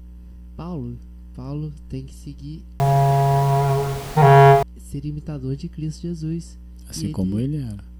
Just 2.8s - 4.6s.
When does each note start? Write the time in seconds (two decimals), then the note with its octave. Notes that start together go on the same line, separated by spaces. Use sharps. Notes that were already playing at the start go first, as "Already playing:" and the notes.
Already playing: C#3
4.17 D#3
4.22 C#3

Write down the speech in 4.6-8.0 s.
ser imitador de Cristo Jesus. Assim ele, como ele era.